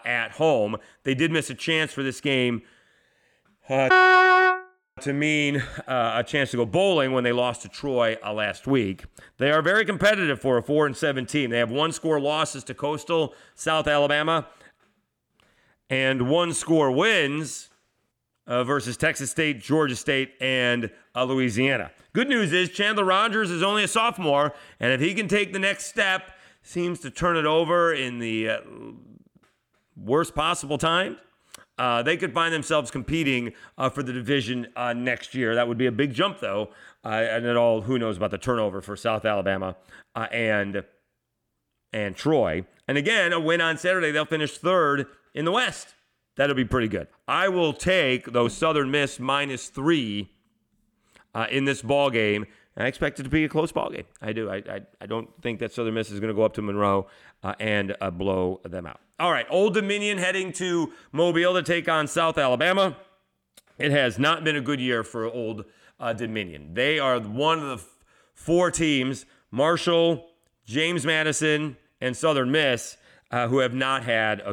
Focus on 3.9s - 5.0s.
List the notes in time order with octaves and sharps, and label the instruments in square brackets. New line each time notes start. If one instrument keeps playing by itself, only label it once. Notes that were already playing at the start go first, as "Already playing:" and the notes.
Already playing: [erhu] F#4